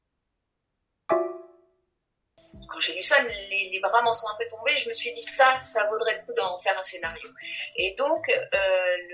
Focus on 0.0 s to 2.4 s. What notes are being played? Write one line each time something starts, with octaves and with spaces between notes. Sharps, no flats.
F4 F#4 D5 E5 G#5 D6